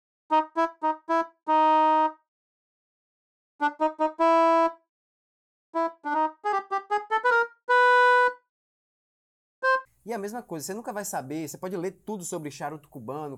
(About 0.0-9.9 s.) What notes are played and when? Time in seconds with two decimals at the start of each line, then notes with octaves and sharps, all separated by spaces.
0.31 D#4
0.57 E4
0.83 D#4
1.09 E4
1.48 D#4
3.61 D4
3.80 D#4
4.00 D#4
4.20 E4
5.75 E4
6.05 D4
6.14 D#4
6.45 G#4
6.52 G4
6.71 G4
6.91 G#4
7.11 A4
7.24 B4
7.30 A#4
7.69 B4
9.63 C5